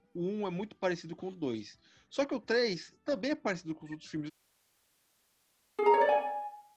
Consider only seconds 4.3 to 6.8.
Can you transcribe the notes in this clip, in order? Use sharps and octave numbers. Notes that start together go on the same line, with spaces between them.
G#4
A#5
C#5
D5
G#5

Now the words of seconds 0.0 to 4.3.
o um é muito parecido com o dois. Só que o 3 também é parecido com os outros filmes.